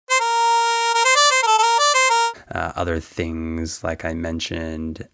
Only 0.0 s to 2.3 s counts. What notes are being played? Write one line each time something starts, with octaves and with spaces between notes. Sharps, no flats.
C5
A#4
A#4
C5
D5
C5
A#4
A4
A4
A#4
D5
C5
A#4